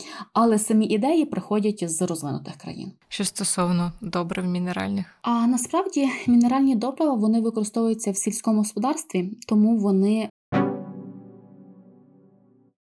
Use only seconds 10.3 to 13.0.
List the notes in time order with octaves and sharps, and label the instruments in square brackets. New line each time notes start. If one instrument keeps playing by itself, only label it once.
[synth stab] A#2 D3 F#3 G3 B3 C#4